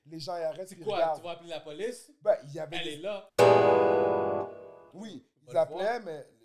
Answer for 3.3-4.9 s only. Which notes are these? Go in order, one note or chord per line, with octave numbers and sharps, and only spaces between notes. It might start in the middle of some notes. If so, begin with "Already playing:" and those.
G2 A#2 E3 G#3 B3 D4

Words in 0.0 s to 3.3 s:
Les gens y arrêtent. C'est quoi? regardent. Tu vas appeler la police? Ben, il y avait Elle des- est là.